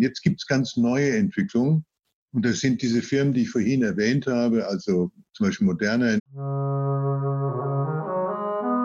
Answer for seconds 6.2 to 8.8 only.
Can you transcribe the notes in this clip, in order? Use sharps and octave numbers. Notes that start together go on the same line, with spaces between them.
C#3
B2
C#3
D#3
G#3
F#3
G#3
B3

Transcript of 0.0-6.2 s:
Jetzt gibt es ganz neue Entwicklungen. Und das sind diese Firmen, die ich vorhin erwähnt habe, also zum Beispiel Moderna in